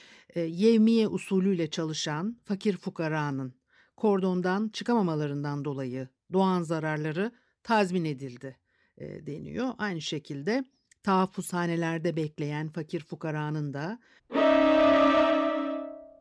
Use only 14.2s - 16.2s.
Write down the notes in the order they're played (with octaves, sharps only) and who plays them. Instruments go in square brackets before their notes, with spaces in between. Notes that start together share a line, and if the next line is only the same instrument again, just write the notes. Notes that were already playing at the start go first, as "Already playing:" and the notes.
[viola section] C#4 D#4 D5 E5